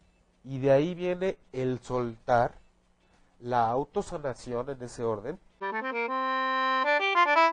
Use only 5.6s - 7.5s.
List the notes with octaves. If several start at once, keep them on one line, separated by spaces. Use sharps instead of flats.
G3
A3
C4
A#3
C4
D4
G4
F4
D4
E4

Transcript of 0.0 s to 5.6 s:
y de ahí viene el soltar, la autosanación en ese orden